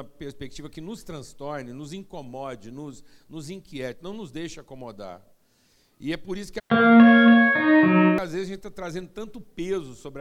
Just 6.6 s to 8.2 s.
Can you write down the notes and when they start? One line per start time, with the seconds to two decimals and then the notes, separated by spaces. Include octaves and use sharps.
6.71 A#3
7.00 C#5
7.28 C#5
7.55 D#4
7.83 F#3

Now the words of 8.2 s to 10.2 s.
às vezes a gente está trazendo tanto peso sobre